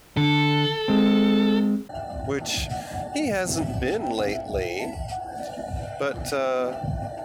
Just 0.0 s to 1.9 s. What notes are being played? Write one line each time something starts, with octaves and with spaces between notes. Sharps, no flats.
D3 A4
G#3 C4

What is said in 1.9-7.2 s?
which he hasn't been lately, but uh,